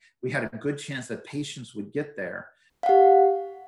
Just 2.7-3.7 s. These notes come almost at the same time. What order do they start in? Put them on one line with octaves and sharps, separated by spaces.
F5 F#5 G4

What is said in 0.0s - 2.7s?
we had a good chance that patients would get there